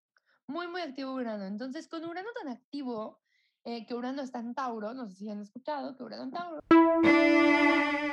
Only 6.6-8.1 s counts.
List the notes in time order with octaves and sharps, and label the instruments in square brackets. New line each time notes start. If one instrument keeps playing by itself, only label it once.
[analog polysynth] E4
[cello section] D4